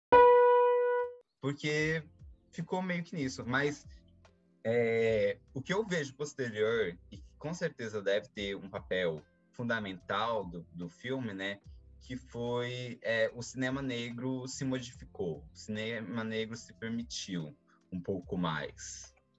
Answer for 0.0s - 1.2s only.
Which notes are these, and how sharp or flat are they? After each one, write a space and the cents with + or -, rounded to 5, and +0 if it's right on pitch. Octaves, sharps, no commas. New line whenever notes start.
B4 -20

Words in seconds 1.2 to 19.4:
porque ficou meio que nisso. Mas é, o que eu vejo posterior, e que com certeza deve ter um papel fundamental do, do filme, né? Que foi é, o cinema negro se modificou, o cinema negro se permitiu um pouco mais.